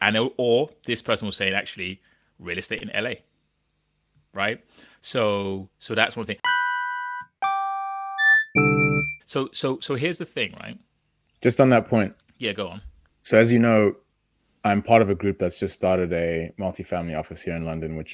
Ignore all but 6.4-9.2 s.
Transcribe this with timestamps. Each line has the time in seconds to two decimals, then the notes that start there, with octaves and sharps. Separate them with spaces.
6.45 B5 F#6 G6
7.42 G5 D6
8.18 A6
8.55 C2 D3 E6 D7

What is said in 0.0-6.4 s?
And or this person was saying actually real estate in LA, right? So so that's one thing.